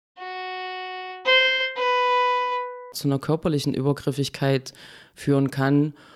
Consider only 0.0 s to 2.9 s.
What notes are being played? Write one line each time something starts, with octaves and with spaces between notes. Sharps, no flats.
F#4
C5
B4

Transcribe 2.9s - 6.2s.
zu einer körperlichen Übergriffigkeit führen kann.